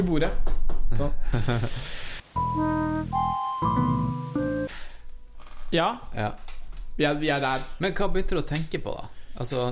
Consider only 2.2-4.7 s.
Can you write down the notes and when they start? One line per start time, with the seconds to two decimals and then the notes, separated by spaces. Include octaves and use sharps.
2.36 E1 B5
2.55 D#4
3.13 G5 G#5 C6
3.62 B1 A2 E3 B5 D6
3.76 C3 D#3 B3
4.35 A1 D4 C5